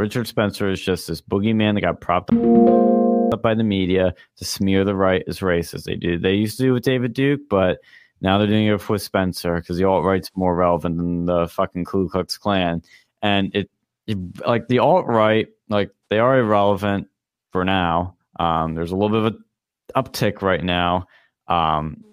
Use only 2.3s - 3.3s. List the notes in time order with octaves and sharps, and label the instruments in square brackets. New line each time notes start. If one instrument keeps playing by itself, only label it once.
[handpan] A#3
F4
G#3
C5